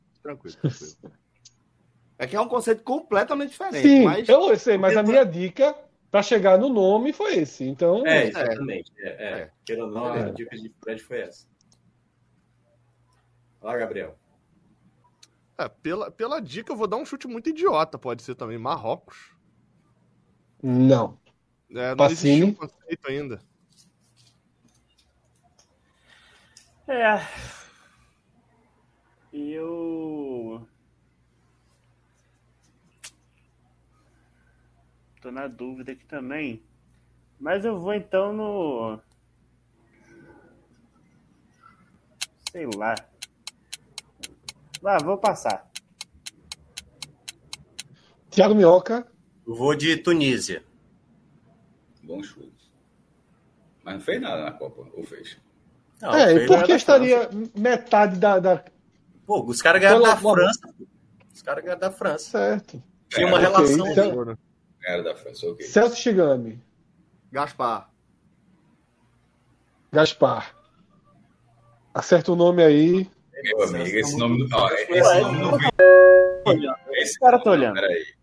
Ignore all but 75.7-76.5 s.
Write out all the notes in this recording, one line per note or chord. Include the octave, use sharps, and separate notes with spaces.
F#4 C#5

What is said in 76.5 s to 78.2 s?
olhando. Esse tão não, olhando. Peraí.